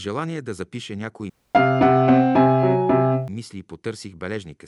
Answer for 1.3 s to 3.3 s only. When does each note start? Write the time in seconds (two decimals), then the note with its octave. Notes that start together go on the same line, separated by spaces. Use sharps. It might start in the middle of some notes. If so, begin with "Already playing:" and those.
1.55 C3 F5
1.81 C3 F#5
2.08 C4 F#5
2.35 C3 G#5
2.63 F#3
2.89 C3